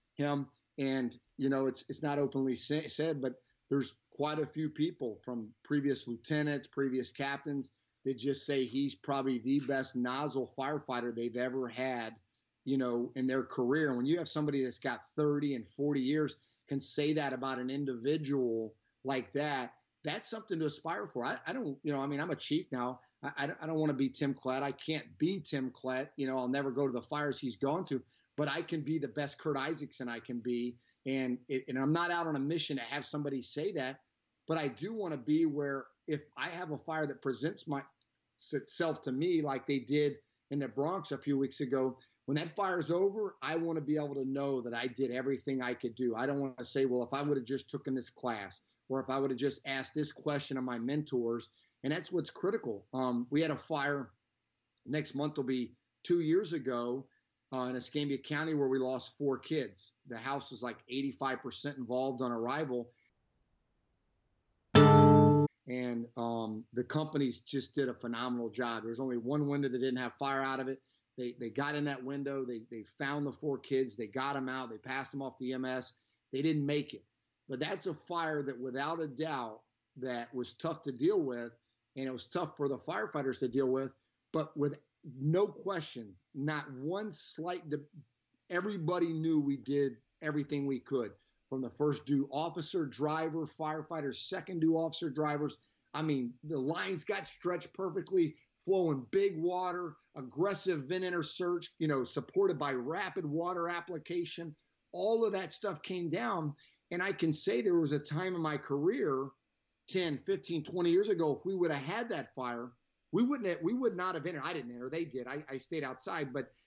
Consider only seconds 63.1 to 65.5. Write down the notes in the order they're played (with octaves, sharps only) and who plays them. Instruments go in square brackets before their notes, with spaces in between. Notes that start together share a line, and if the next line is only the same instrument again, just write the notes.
[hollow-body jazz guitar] G#2 [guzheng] D3 A4